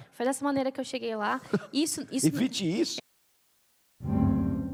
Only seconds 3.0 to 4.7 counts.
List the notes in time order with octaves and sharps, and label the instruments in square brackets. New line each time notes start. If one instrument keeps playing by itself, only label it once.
[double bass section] F#1 D2 G2 G3 C4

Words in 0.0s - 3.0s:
faz dessa maneira que eu cheguei lá. Isso, isso Evite isso.